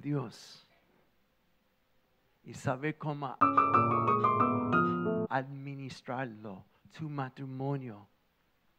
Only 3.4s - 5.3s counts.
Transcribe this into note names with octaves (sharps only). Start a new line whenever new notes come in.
C#4 D6 E6
D6 E6
A#2 D6 E6
C#6 D#6
G#3 C#6 D#6
C6 D6
B3 D6 E6
F3 D#6 F6
A3